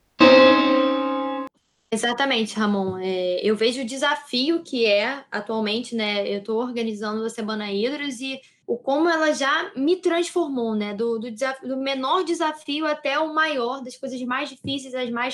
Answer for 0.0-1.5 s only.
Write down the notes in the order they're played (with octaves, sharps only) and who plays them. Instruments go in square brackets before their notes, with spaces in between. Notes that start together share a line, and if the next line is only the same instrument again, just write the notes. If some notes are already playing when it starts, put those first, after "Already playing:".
[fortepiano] C4 D#4 [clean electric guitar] C#4 C5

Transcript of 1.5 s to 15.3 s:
Exatamente, Ramon. É, eu vejo o desafio que é atualmente, né? Eu estou organizando a Semana Hidros e o como ela já me transformou, né? Do, do, desafio, do menor desafio até o maior, das coisas mais difíceis às mais